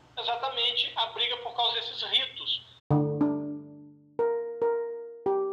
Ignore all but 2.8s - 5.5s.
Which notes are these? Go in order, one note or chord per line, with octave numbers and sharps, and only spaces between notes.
D3
D4
A#4
A#4
G4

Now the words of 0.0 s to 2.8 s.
Exatamente a briga por causa desses ritos,